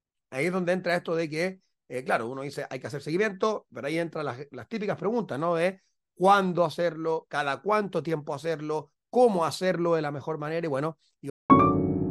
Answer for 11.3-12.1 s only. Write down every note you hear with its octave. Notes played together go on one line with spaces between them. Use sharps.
G#1 F#2 D3 F#3 C#6
D6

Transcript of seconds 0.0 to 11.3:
ahí es donde entra esto de que, eh, claro, uno dice hay que hacer seguimiento, pero ahí entran las, las típicas preguntas, ¿no? De cuándo hacerlo, cada cuánto tiempo hacerlo, cómo hacerlo de la mejor manera y bueno, y